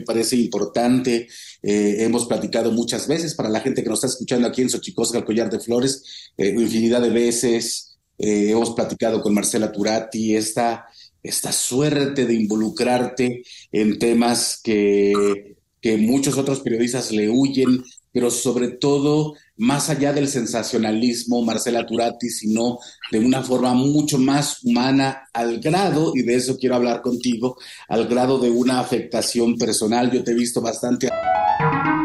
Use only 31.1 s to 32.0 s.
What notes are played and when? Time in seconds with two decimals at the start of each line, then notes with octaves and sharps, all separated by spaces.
31.10 E5
31.23 F#5
31.35 G#5
31.48 A5
31.60 D#3 B5
31.72 C#4
31.85 D#4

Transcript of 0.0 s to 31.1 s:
me parece importante. hemos platicado muchas veces para la gente que nos está escuchando aquí en Xochicosca, el Collar de Flores, infinidad de veces. hemos platicado con Marcela Turati, esta esta suerte de involucrarte en temas que, que muchos otros periodistas le huyen, pero sobre todo, más allá del sensacionalismo, Marcela Turati, sino de una forma mucho más humana, al grado, y de eso quiero hablar contigo, al grado de una afectación personal. Yo te he visto bastante